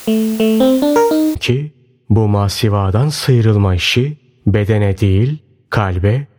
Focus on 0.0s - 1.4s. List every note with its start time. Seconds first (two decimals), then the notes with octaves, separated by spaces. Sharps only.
0.07 A3
0.40 A3
0.60 C4
0.82 D4
0.96 A#4
1.11 D#4